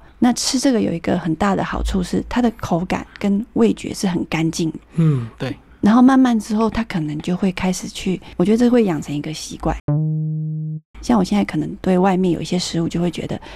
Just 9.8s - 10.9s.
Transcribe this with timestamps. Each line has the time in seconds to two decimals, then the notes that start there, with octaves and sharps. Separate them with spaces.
9.88 D3
9.97 D#3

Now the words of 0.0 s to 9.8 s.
那吃这个有一个很大的好处是，它的口感跟味觉是很干净。嗯，对。然后慢慢之后，他可能就会开始去，我觉得这会养成一个习惯。